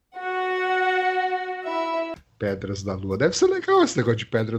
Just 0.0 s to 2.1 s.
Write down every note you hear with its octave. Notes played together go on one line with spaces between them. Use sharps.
F#4 F#5
E4 E5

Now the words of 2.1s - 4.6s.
pedras da Lua. Deve ser legal esse negócio de pedra